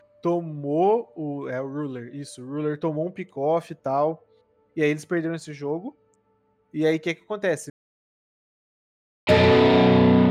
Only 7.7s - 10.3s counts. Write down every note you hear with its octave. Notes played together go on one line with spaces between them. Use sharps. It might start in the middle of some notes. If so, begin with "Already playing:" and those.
F#2 B2 A4 D#5